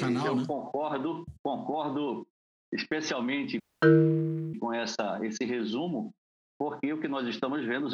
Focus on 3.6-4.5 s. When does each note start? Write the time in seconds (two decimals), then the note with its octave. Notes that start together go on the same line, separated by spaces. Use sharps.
3.82 D#3 E4 A#4 F#6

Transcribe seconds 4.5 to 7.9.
com essa, esse resumo, porque o que nós estamos vendo